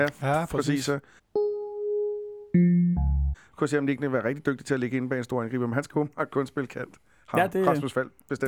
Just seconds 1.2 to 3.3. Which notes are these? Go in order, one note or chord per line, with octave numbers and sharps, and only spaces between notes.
G#4
F3
C#2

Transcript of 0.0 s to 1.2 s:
Ja, Ja, præcis. præcis. Så